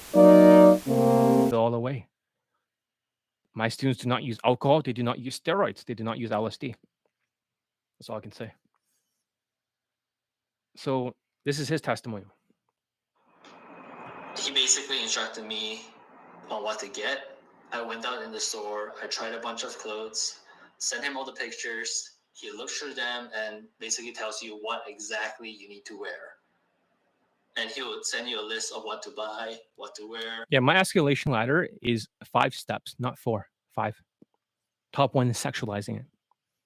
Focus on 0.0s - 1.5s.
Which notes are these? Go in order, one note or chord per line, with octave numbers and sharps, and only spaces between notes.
F#3 A#3 D#4 D5
C3 A3 A#3 C4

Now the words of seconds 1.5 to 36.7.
it all away. My students do not use alcohol. They do not use steroids. They do not use LSD. That's all I can say. So this is his testimony. He basically instructed me on what to get. I went out in the store. I tried a bunch of clothes, sent him all the pictures. He looks through them and basically tells you what exactly you need to wear. And he would send you a list of what to buy, what to wear. Yeah, my escalation ladder is five steps, not four, five. Top one is sexualizing it.